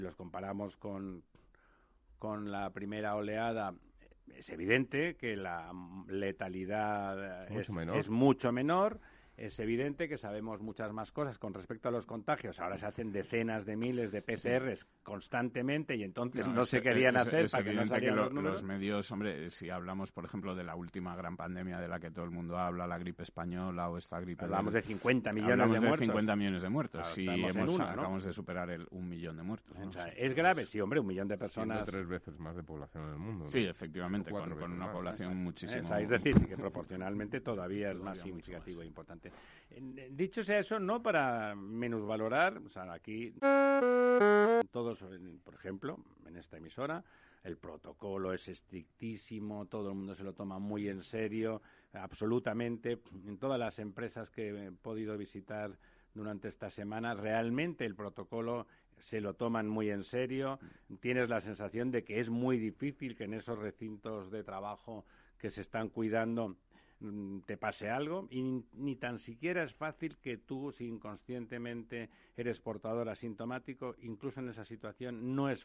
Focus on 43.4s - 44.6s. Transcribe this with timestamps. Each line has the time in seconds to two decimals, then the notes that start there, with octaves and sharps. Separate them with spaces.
43.43 C#4
43.81 B3
44.20 G#3
44.46 A#3